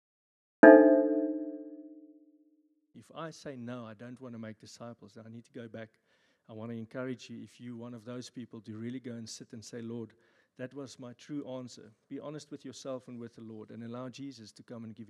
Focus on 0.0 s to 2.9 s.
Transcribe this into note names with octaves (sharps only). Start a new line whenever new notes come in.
D4 D#4 A4 C5 E5